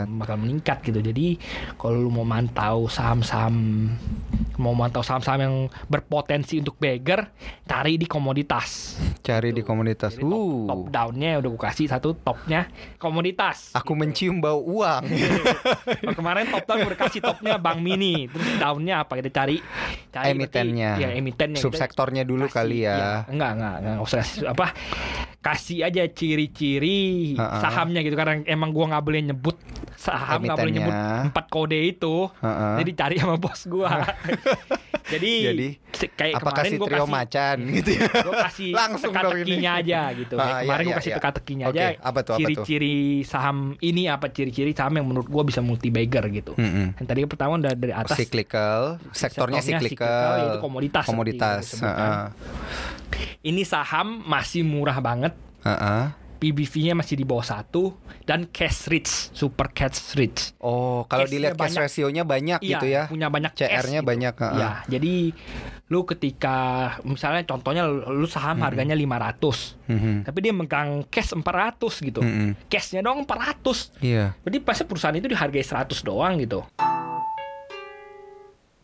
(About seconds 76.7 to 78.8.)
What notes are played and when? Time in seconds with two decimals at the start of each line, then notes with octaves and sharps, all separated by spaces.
76.79 C3 E3 B3 A5 E6
77.38 C#5
77.70 G4 G#4